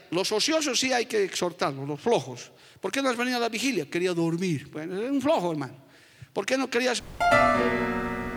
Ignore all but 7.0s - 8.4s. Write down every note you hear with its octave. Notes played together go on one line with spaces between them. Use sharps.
F5
B2 D5 E5
F#3 A#3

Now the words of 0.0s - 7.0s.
los ociosos sí hay que exhortarlos, los flojos. ¿Por qué no has venido a la vigilia? Quería dormir. Bueno, es un flojo, hermano. ¿Por qué no querías